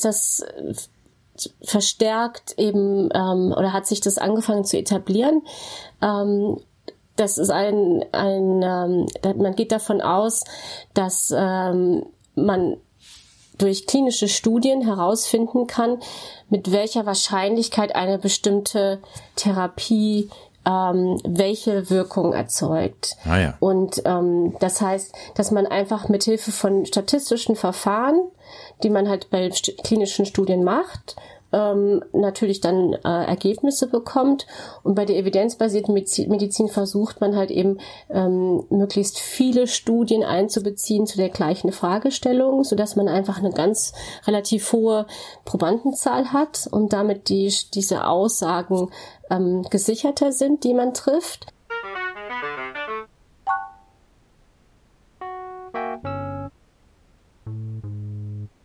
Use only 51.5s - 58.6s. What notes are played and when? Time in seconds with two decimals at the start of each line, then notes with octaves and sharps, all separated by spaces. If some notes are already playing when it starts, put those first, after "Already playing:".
51.71 A#4
51.83 G3
51.96 F#4
52.16 G#3
52.30 B3
52.42 D3
52.57 C3
52.75 D4
52.88 A3
53.47 G5 A5 C#6 F#6
55.21 F#4
55.74 A#3 F#4 E5 G5 G#5
56.03 G1 C#4 E6
57.46 A2
57.84 G#2